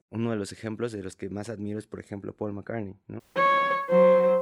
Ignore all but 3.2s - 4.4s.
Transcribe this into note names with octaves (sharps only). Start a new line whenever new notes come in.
C#5
F#3 C5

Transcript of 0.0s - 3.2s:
Uno de los ejemplos de los que más admiro es, por ejemplo, Paul McCartney, ¿no?